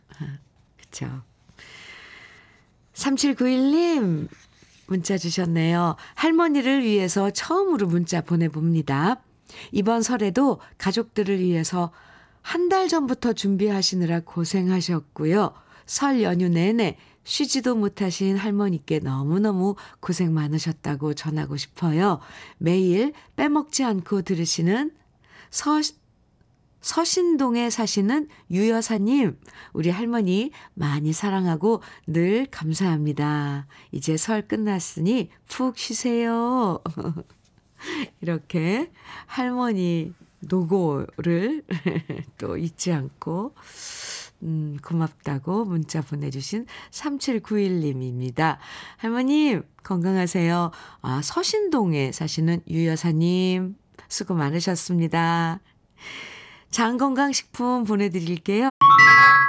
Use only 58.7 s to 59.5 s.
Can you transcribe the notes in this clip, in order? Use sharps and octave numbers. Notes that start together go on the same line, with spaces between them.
C#6
E6
B6
G#6